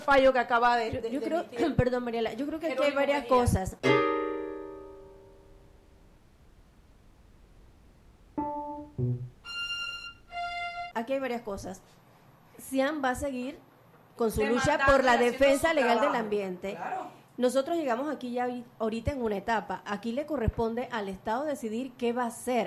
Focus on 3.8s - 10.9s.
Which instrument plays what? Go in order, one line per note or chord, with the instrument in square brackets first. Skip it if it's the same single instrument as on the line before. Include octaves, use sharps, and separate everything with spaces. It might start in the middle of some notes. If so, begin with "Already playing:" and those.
[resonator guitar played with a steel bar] D4 D#4 G4 G#4 A#4 C#5
[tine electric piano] D4
B2
[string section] F6
[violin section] F5